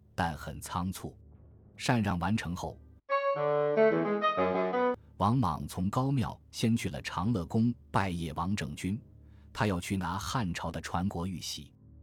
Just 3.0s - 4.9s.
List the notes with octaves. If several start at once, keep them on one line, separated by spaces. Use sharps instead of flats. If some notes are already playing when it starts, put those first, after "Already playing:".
C#5
D3
A3
E2
G#3
D#5
F#2
F#2
B3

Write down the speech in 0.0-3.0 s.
但很仓促。禅让完成后，